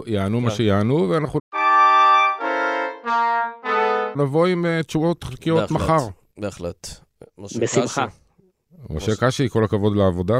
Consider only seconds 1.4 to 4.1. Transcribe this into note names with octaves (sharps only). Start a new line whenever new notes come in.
D#4 G4 A5 D6
C#4 E4 A4 A#4 C5 F5
A#3
G#3 B3 A4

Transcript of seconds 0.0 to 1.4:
יענו יענו מה כן. שיענו, ואנחנו